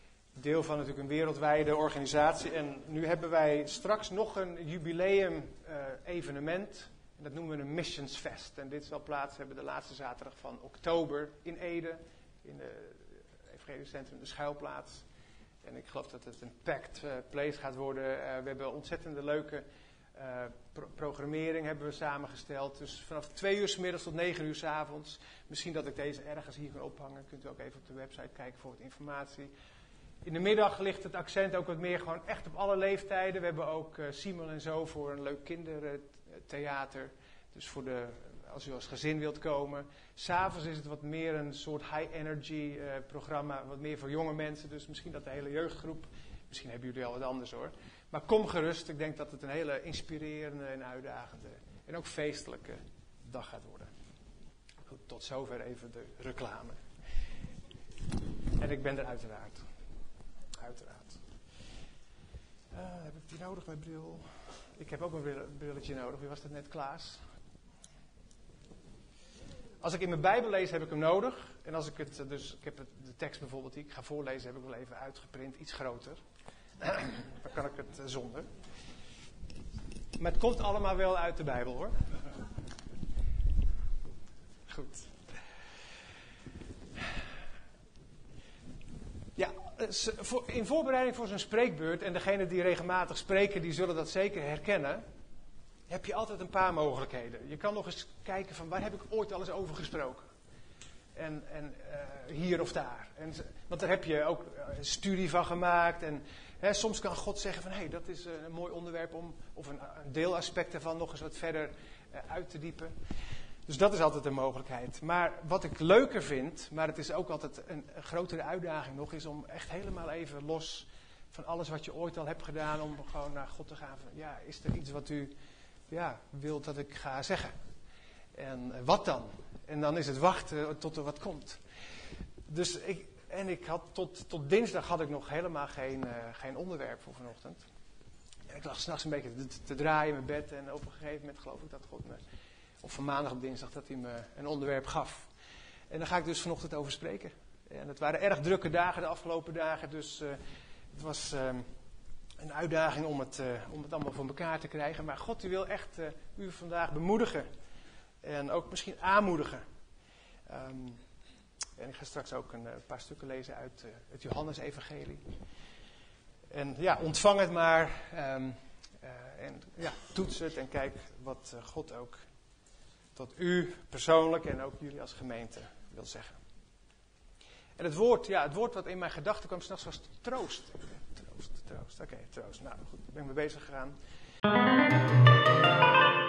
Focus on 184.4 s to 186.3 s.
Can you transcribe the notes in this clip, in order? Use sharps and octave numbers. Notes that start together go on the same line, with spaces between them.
G#3
B3
C4
D4
C3 D#4
B2 D3
C3 D#3 D5
C3 D#3 D#5
D3 F3 F5
B4
C5
D5